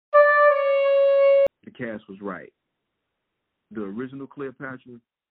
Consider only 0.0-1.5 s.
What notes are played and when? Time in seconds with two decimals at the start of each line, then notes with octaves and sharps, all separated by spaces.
0.14 D5
0.49 C#5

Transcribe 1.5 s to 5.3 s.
The cast was right. The original Cleopatra